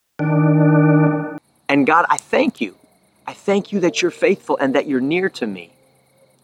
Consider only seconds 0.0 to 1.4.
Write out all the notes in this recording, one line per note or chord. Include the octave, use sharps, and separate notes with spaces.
D#3 D4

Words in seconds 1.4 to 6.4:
And God, I thank you. I thank you that you're faithful and that you're near to me.